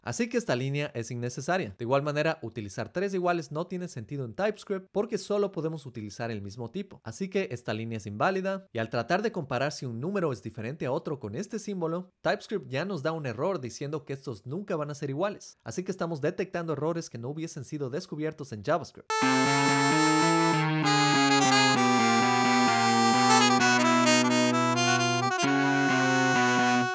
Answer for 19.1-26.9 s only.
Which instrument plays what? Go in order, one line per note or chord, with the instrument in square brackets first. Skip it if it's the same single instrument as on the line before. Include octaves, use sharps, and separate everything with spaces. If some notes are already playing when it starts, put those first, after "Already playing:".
Already playing: [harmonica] A4
[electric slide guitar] C3 C4
C#3 C#4
C#3 C#4
D#3 D#4
E3 E4
D#3 D#4
[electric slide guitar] D3 D4 [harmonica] G#4
[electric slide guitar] C#3 C#4
[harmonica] G#4
G4
[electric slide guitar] C3 C4
[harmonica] G#4
[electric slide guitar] B2 B3 [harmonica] G4
[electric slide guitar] A#2 A#3
B2 B3
B2 B3
A#2 A#3
B2 B3
[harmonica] A4
G#4
G4
[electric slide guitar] B2 B3 [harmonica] F#4
[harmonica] D#4
E4
D#4
D4
D#4
E4
F4
F#4
F4
G4
F#4
F4
[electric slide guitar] C#3 C#4 [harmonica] F#4
[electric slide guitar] C3 C4
B2 B3
B2 B3